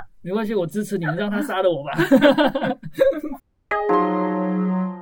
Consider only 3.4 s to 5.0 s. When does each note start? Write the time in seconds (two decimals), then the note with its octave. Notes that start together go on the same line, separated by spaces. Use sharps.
3.71 G#4 D#5
3.89 F3 F#3 D#4 C6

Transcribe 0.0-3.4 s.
没关系，我支持你，让他杀了我吧。